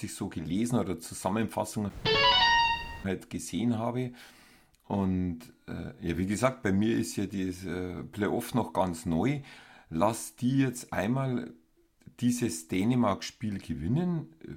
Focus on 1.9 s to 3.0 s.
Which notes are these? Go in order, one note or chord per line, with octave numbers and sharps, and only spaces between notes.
A4
C#5
B5
F#5
A#5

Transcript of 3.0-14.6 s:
halt gesehen habe. Und äh, ja, wie gesagt, bei mir ist ja das äh, Playoff noch ganz neu. Lass die jetzt einmal dieses Dänemark-Spiel gewinnen,